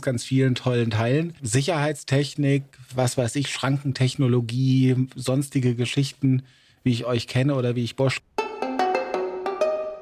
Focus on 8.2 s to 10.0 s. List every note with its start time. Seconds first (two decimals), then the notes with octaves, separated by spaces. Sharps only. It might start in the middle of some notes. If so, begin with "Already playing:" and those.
8.38 A4
8.62 C4
8.79 F#4
8.95 C5
9.14 F#3
9.46 G4
9.61 D#5